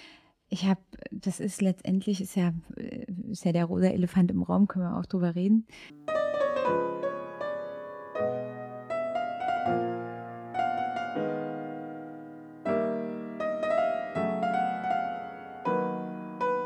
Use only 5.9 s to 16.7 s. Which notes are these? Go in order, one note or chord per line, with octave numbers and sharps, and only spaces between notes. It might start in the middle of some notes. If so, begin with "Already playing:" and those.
Already playing: D3
D#5
D5
D5
C#5
C5
C#3 F3 G#3 B4
C#5
D5
B2 G#3 B3 D#5
E5
F5
F#5
F5
F#5
A#2 F3 A#3 F5
F#5
F5
F#5
F5
D#3 G#3 B3
D#3 G3 A#3 E5
D#5
D#5
E5
F5
C#3 F#3 A3 E5
F5
F#5
F#5
F5
D#3 F#3 A#3 B4
B4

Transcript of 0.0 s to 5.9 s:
ich habe, das ist letztendlich, ist ja, ist ja der rosa Elefant im Raum, können wir auch drüber reden.